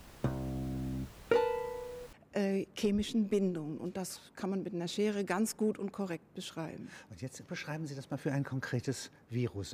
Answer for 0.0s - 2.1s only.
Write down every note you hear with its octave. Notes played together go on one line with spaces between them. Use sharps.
C2
A#4 B4 A5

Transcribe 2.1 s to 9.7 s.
äh, chemischen Bindungen. Und das kann man mit einer Schere ganz gut und korrekt beschreiben. Und jetzt beschreiben Sie das mal für ein konkretes Virus.